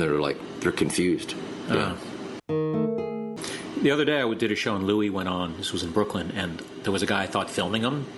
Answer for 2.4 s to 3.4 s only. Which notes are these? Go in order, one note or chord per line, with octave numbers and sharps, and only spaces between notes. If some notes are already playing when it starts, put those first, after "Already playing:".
D#3
A3
G#4